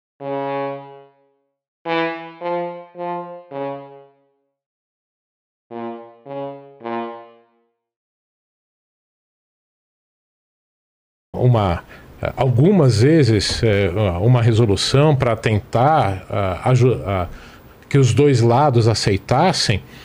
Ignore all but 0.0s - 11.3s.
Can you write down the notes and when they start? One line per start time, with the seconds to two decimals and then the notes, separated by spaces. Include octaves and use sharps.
0.21 C#3
1.86 E3
2.41 F3
2.97 F3
3.51 C#3
5.71 A#2
6.26 C#3
6.81 A#2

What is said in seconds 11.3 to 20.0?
uma- algumas vezes é, uma resolução para tentar ah, ah, que os dois lados aceitassem